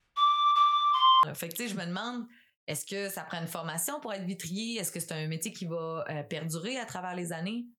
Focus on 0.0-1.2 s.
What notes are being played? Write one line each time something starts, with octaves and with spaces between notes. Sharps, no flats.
D6
D6
C6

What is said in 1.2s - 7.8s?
Là. Fait que tu sais, je me demande est-ce que ça prend une formation pour être vitrier? Est-ce que c'est un métier qui va euh, perdurer à travers les années?